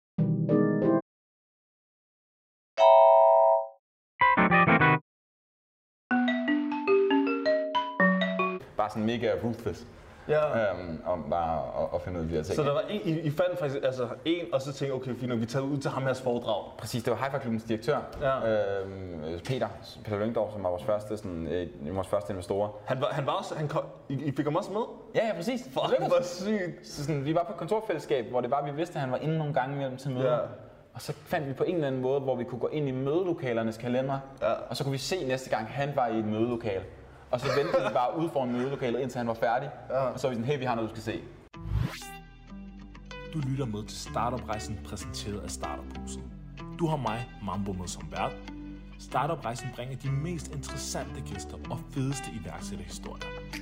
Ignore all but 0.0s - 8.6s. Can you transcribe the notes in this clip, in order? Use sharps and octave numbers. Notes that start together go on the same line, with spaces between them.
B2 D#3 E3 G3
G#3 B3 D#4 G#4 A#4 D5
E4 G4 C5
C#5 E5 F#5 G5 A#5 B5
C5 B5
F#3 A3 C4 D4 D#4
F3 G4 D5 D#5
E3 A3 A#3 C4 A#4
C3 D#3 F#4 B4
B3
E5
D4
A5
G4
C#4
A#4
D#5
B5
F#3
E5
F#4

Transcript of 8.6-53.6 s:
bare sådan mega ruthless. Ja. Øhm, om bare at, at finde ud af de her ting. Så der var en, I, I fandt faktisk altså en, og så tænkte okay, fint, vi tager ud til ham her foredrag. Præcis, det var hi klubbens direktør, ja. øhm, Peter, Peter Lyngdorf, som var vores første, sådan, øh, vores første investorer. Han var, han var også, han kom, I, I fik ham også med? Ja, ja, præcis. Fuck, hvor sygt. Så sådan, vi var på et kontorfællesskab, hvor det var, vi vidste, at han var inde nogle gange imellem til møder. Ja. Og så fandt vi på en eller anden måde, hvor vi kunne gå ind i mødelokalernes kalender, ja. og så kunne vi se næste gang, han var i et mødelokale. Og så ventede vi bare ude foran mødelokalet, indtil han var færdig. Ja. Og så var vi sådan, hey, vi har noget, du skal se. Du lytter med til Startup-rejsen præsenteret af Startup-huset. Du har mig, Mambo, med som vært. Startup-rejsen bringer de mest interessante gæster og fedeste iværksætterhistorier.